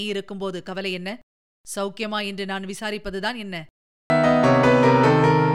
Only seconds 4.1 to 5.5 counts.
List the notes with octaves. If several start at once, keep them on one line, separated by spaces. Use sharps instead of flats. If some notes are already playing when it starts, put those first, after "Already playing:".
Already playing: D#3 B3 E5 F#5
B3 D#5
C3 C#5
B3 B4
C3 A#4
D#3 A4
D#3 A#4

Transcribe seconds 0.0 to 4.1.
இருக்கும்போது கவலை என்ன? சௌக்கியமா என்று நான் விசாரிப்பதுதான் என்ன?